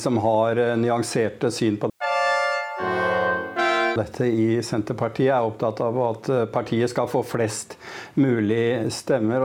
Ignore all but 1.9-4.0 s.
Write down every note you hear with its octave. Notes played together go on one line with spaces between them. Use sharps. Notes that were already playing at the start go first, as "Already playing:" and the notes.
C#5 D5 F5 A5
F#2 A2 F#4 C5
A#3 F4 E5 F5 G5